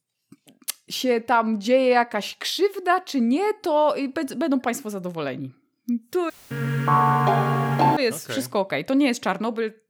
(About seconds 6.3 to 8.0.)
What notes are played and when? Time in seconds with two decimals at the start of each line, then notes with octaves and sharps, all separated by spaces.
6.51 C#3 A#3
6.88 D3 C#6
7.27 G4 F5 G#5
7.79 C4 D#4 F#4 A5